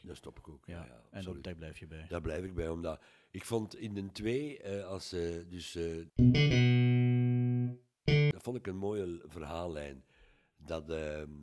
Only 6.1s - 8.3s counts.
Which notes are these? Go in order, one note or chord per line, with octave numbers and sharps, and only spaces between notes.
B2
D3
B2
D3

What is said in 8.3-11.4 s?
dat vond ik een mooie verhaallijn. Dat, eh,